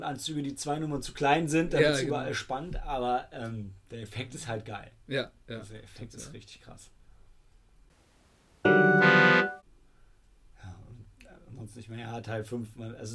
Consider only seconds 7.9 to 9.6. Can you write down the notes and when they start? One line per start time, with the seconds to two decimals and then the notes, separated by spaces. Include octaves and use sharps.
8.65 D3 D#3 F#3 G3 F#5
9.00 F3 B3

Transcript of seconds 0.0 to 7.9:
Anzüge, die zwei Nummern zu klein sind, damit Ja, es genau. überall spannt. Aber ähm, der Effekt ist halt geil. Ja, ja. Also der Effekt ist richtig krass.